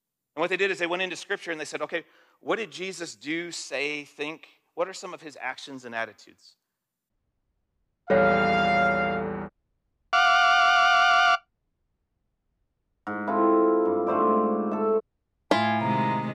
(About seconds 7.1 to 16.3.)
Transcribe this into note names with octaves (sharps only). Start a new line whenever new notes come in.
A#1 E2 G3 A4 C#5 F5
F5 F#5 D6
G#2
C4 E4 F4 A4
G2
G#2 A3 C5 D5
A4 E5
A2 E4 F4 G#5
C3 D#3 G#3 A#5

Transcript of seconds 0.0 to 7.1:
And what they did is they went into Scripture and they said, okay, what did Jesus do, say, think, what are some of his actions and attitudes?